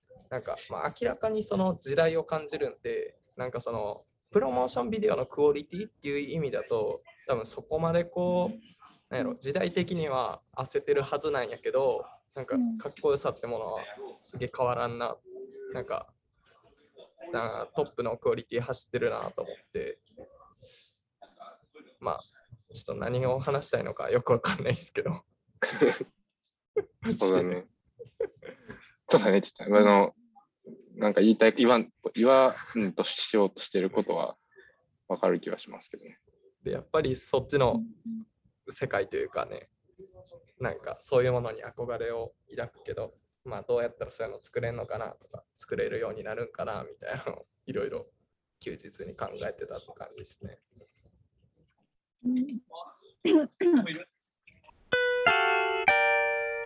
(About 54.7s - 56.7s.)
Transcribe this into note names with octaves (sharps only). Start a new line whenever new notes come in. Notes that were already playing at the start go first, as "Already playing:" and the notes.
B4
F#4 G4 A4 F5
A#4 D5 G5